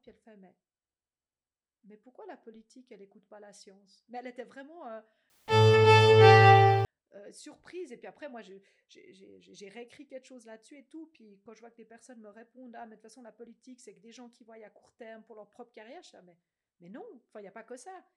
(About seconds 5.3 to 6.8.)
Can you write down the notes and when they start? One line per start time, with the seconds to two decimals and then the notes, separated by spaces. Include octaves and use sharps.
5.49 A2 A4
5.85 A2 A4
6.21 G4